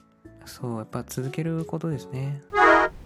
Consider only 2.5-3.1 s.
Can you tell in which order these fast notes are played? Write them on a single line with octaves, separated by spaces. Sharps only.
G#4 F#4 E4 A#4 D#5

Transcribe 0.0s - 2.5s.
そう、やっぱ続けることですね。